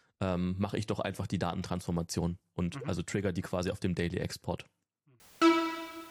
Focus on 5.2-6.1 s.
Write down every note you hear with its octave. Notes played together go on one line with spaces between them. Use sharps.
E4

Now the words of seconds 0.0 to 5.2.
ähm, mache ich doch einfach die Datentransformation und Mhm. also trigger die quasi auf dem Daily Export.